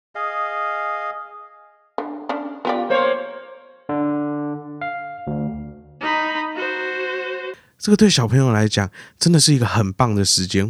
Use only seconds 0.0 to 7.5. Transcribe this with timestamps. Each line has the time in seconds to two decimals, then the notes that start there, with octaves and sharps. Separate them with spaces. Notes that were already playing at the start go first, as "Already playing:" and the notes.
0.15 G#4 D#5 F5
1.98 D3
2.29 C#4 D4
2.65 B3 F4 G4 D5
2.90 A#3 C5 C#5
3.89 D3
4.81 F5
5.27 D2
6.01 D#4 B5
6.56 F#4 C5